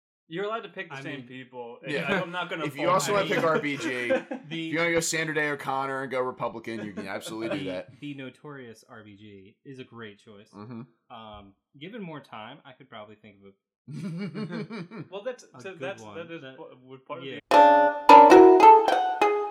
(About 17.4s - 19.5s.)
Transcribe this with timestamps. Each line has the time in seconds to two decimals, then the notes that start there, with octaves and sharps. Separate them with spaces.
17.51 C#3 D4
18.09 C#4 D4 A#4 B5
18.30 E4 F#4 A#4
18.60 G#4 A4
18.88 F#5 G5
19.21 G#4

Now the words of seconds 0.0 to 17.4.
You're allowed to pick the I same mean- people. Yeah. I, am not going to. If you also want to pick RBG, if you want to go Sandra Day O'Connor and go Republican, you can absolutely do the, that. the notorious RBG is a great choice. Mm-hmm. Um, given more time, I could probably think of a Well, that's A so that's one. that is That- pa- would part of yeah.